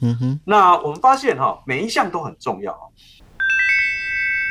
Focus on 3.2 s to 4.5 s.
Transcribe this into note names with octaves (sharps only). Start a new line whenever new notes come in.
G6
E7
B6
C#7
B6